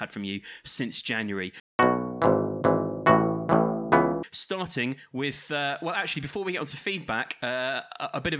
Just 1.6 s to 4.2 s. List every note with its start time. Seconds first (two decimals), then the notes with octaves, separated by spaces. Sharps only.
1.79 B1 B2 F#4
2.22 G#1 G#2 E3
2.64 G#1 G#2 E3
3.06 A1 A2 E3 F#4
3.49 A1 A2 E3
3.92 C#2 C#3 E3 B3